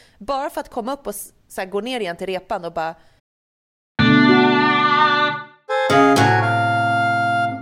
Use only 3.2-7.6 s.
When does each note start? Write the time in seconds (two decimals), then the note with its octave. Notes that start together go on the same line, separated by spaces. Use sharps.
3.99 B2 D3 A3 D4
4.29 F#4
5.69 A4 C5 G#5
5.90 C#3 G#4 D#5 F5
6.16 A2 C3 F#4 G#5
6.42 F5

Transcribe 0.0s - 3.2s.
Bara för att komma upp och så gå ner igen till repan och bara